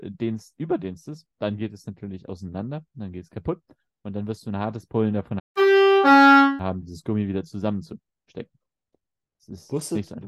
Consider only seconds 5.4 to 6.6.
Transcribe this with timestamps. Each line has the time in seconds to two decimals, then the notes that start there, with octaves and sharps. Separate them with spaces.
5.57 G4
6.05 C#4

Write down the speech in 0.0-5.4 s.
dehnst, überdehnst es, dann geht es natürlich auseinander, dann geht es kaputt und dann wirst du ein hartes Pullen davon